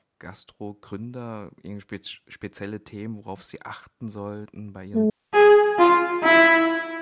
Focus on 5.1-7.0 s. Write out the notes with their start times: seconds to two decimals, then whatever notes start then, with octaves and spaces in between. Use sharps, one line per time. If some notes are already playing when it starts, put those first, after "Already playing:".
5.33 G#4
5.78 F4
6.23 E4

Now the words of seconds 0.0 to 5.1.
Gastro-Gründer irgendwie spezielle Themen, worauf sie achten sollten bei ihren mhm.